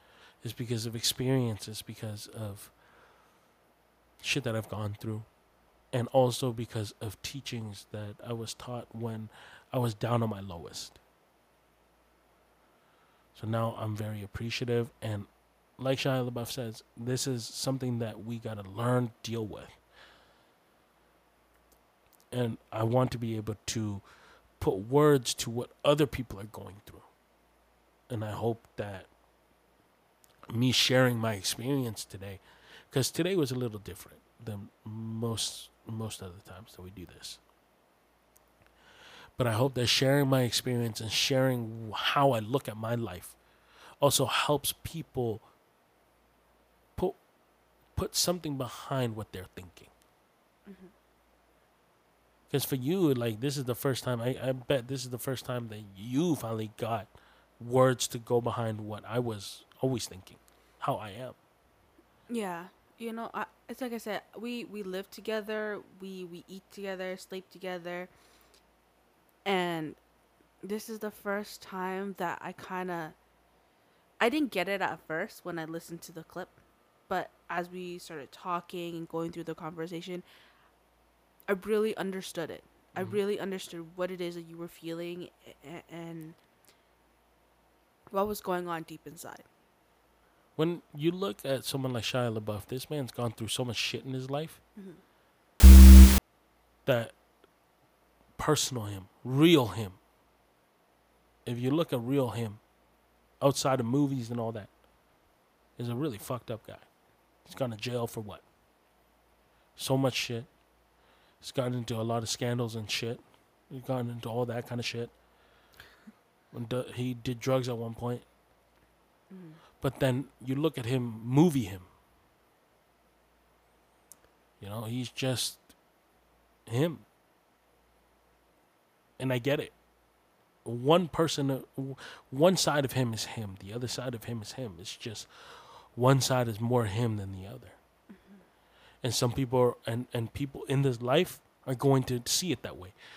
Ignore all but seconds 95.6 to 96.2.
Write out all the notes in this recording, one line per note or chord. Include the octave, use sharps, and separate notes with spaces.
C2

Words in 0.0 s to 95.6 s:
is because of experiences, because of shit that I've gone through, and also because of teachings that I was taught when I was down on my lowest. So now I'm very appreciative, and like Shia LaBeouf says, this is something that we gotta learn, deal with, and I want to be able to put words to what other people are going through, and I hope that me sharing my experience today, because today was a little different than most most other times that we do this. But I hope that sharing my experience and sharing how I look at my life also helps people put put something behind what they're thinking. Mm-hmm. Because for you, like this is the first time I, I bet this is the first time that you finally got words to go behind what I was always thinking, how I am. Yeah, you know, I, it's like I said, we we live together, we we eat together, sleep together, and this is the first time that I kind of I didn't get it at first when I listened to the clip, but as we started talking and going through the conversation, I really understood it. I mm-hmm. really understood what it is that you were feeling and, and what was going on deep inside. When you look at someone like Shia LaBeouf, this man's gone through so much shit in his life mm-hmm.